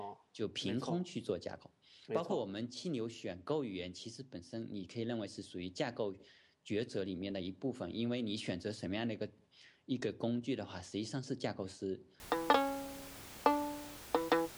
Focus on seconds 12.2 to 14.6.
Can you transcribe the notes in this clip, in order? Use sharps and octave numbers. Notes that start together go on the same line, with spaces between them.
E3
D4
C#4
D4
E3
E3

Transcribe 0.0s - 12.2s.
就凭空去做架构。包括我们七牛选购语言，其实本身你可以认为是属于架构抉择里面的一部分，因为你选择什么样的一个一个工具的话，实际上是架构师